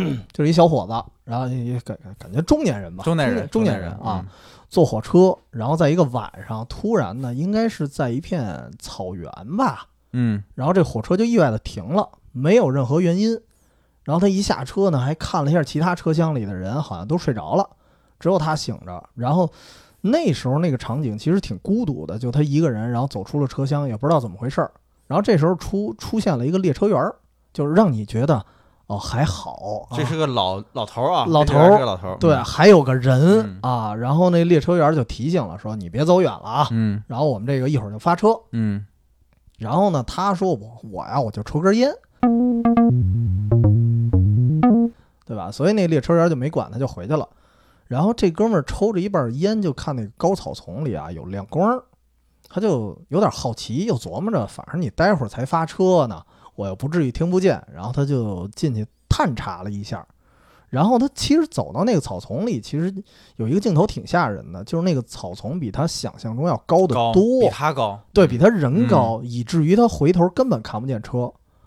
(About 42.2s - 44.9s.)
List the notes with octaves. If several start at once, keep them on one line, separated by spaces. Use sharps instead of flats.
B3
A#3
B3
A#3
A#3
A#3
B2
F#2
A#2
F#2
G#2
A#2
G#2
A#2
F#2
G#2
B2
D#3
B3
G#3
A#3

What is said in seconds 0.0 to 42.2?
就是一小伙子，然后也感感觉中年人吧，中年人中年人啊，，坐火车，然后在一个晚上，突然呢，应该是在一片草原吧，嗯。然后这火车就意外的停了，没有任何原因。然后他一下车呢，还看了一下其他车厢里的人，好像都睡着了，只有他醒着。然后那时候那个场景其实挺孤独的，就他一个人，然后走出了车厢，也不知道怎么回事儿。然后这时候出出现了一个列车员儿，就是让你觉得哦还好，啊这是个老老头儿啊，老头儿这个老头儿，对，还有个人嗯啊。然后那列车员就提醒了，说你别走远了啊。嗯然后我们这个一会儿就发车。嗯然后呢，他说我我呀，我就抽根烟，